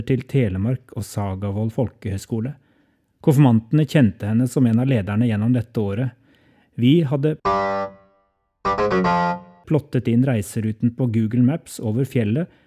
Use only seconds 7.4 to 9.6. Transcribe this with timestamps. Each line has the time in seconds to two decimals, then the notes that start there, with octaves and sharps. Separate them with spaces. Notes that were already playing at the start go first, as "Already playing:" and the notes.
7.45 G2 G3
8.65 G2 G3
8.78 G#2 G#3
8.91 F#2 F#3
9.04 F2 F3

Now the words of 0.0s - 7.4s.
til Telemark og Sagavold folkehøgskole. Konfirmantene kjente henne som en av lederne gjennom dette året. Vi hadde